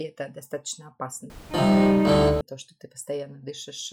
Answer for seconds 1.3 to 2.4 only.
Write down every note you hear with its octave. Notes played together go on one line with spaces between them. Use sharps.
C3 F3 G3 D#4
D2 A2 D3